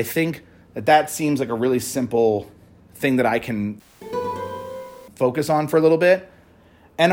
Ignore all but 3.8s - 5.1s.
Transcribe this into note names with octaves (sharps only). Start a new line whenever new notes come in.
A4
B4
B4
C5